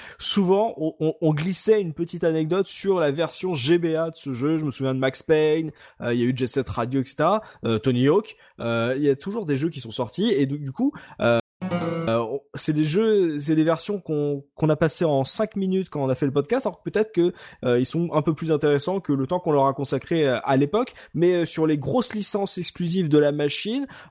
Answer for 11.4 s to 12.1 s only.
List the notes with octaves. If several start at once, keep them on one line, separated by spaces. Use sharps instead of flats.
F#3
F3
E3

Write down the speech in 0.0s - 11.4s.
souvent on, on- on glissait une petite anecdote sur la version GBA de ce jeu. Je me souviens de Max Payne, euh, il y a eu Jet Set Radio, etc. euh, Tony Hawk. euh, Il y a toujours des jeux qui sont sortis et du, coup,